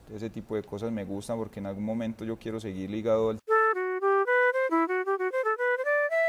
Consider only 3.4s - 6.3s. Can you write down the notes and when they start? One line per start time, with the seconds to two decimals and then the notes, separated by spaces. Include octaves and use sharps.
3.48 A4
3.75 F#4
4.01 G4
4.26 B4
4.53 C5
4.71 E4
4.88 F#4
5.06 G4
5.19 F#4
5.32 C5
5.45 A4
5.58 B4
5.77 C5
5.85 D5
6.10 E5